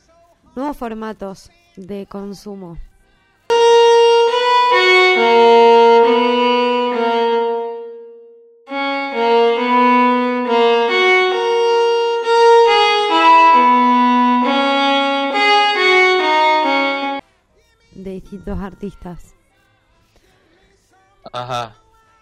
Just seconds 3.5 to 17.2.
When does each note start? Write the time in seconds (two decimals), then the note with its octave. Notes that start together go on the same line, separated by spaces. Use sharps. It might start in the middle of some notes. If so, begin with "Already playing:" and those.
Already playing: A#4
4.29 B4
4.73 F#4
5.17 A#3
6.05 B3
6.94 A#3
8.70 C#4
9.14 A#3
9.58 B3
10.47 A#3
10.90 F#4
11.34 A#4
12.23 A#4
12.68 G#4
13.11 E4
13.55 B3
14.43 C#4
15.32 G#4
15.77 F#4
16.21 D#4
16.64 C#4